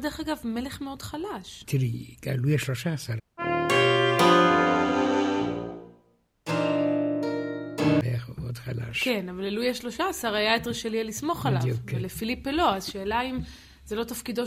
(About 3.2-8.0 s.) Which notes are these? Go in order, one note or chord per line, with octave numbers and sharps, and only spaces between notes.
D#1 F4
B2 G4 C#5
G2 F3 B3
F2
C4
A#1
A#2 E3 D4 D#4 C5 F5
A#4
G2 B2 D3 D#3 A3 E4